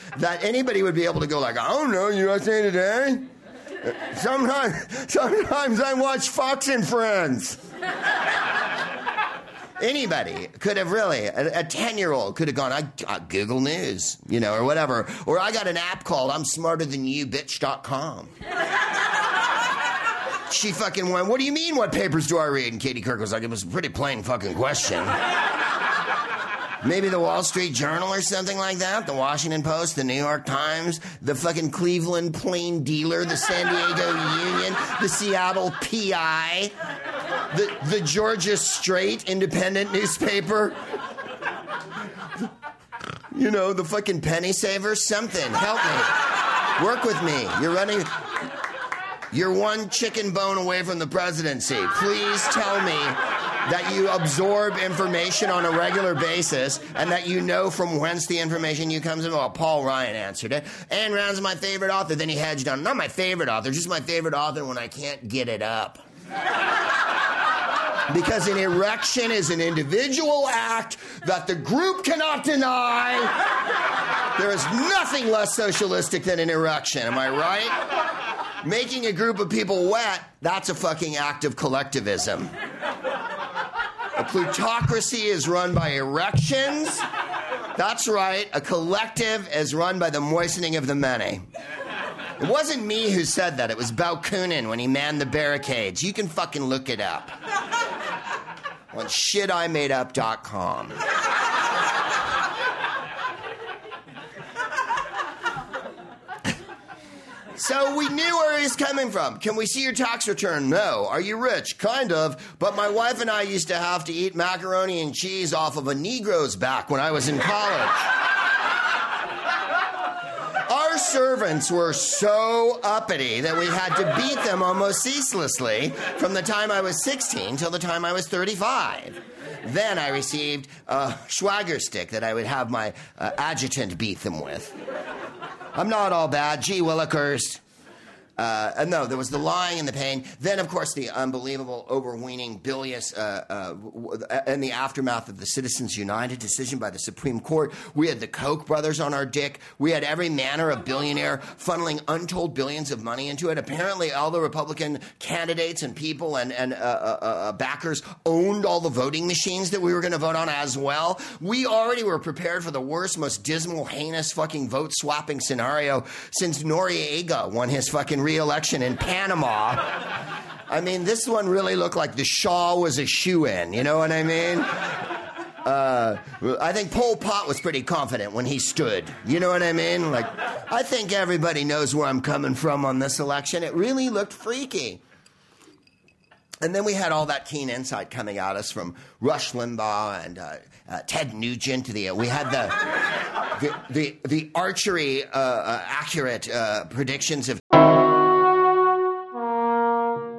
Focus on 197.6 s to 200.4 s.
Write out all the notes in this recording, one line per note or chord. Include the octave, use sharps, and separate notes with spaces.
D#3 C4 E4 F#4
A#3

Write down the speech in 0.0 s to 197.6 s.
That anybody would be able to go, like, I don't know, USA Today? Sometimes, sometimes I watch Fox and Friends. Anybody could have really, a 10 year old could have gone, I got Google News, you know, or whatever. Or I got an app called I'm Smarter Than You Bitch.com. she fucking went, What do you mean, what papers do I read? And Katie Couric was like, It was a pretty plain fucking question. Maybe the Wall Street Journal or something like that, the Washington Post, the New York Times, the fucking Cleveland Plain Dealer, the San Diego Union, the Seattle PI, the, the Georgia Straight independent newspaper. You know, the fucking penny saver, something. Help me. Work with me. You're running. You're one chicken bone away from the presidency. Please tell me that you absorb information on a regular basis and that you know from whence the information you comes from. Well, Paul Ryan answered it. Ayn Rand's my favorite author. Then he hedged on, not my favorite author, just my favorite author when I can't get it up. Because an erection is an individual act that the group cannot deny. There is nothing less socialistic than an erection. Am I right? Making a group of people wet, that's a fucking act of collectivism. A plutocracy is run by erections. That's right. A collective is run by the moistening of the many. It wasn't me who said that. It was Bakunin when he manned the barricades. You can fucking look it up on shitimadeup.com. So we knew where he's coming from. Can we see your tax return? No. Are you rich? Kind of. But my wife and I used to have to eat macaroni and cheese off of a Negro's back when I was in college. Our servants were so uppity that we had to beat them almost ceaselessly from the time I was 16 till the time I was 35. Then I received a swagger stick that I would have my uh, adjutant beat them with. I'm not all bad. Gee willikers. Uh, no, there was the lying and the pain. Then, of course, the unbelievable, overweening, bilious, uh, uh, in the aftermath of the Citizens United decision by the Supreme Court, we had the Koch brothers on our dick. We had every manner of billionaire funneling untold billions of money into it. Apparently, all the Republican candidates and people and, and uh, uh, uh, backers owned all the voting machines that we were going to vote on as well. We already were prepared for the worst, most dismal, heinous fucking vote swapping scenario since Noriega won his fucking re-election in Panama. I mean, this one really looked like the Shah was a shoe in. You know what I mean? Uh, I think Pol Pot was pretty confident when he stood. You know what I mean? Like, I think everybody knows where I'm coming from on this election. It really looked freaky. And then we had all that keen insight coming at us from Rush Limbaugh and uh, uh, Ted Nugent. The uh, we had the the the, the archery uh, uh, accurate uh, predictions of